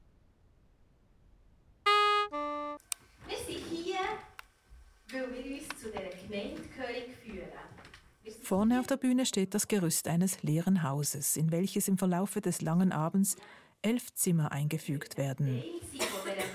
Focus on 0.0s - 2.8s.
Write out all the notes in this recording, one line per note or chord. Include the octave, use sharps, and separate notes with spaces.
G#4
D4